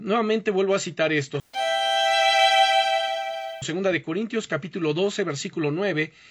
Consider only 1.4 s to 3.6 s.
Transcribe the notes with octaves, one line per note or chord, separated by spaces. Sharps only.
E5 G5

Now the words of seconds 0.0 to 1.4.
Nuevamente vuelvo a citar esto.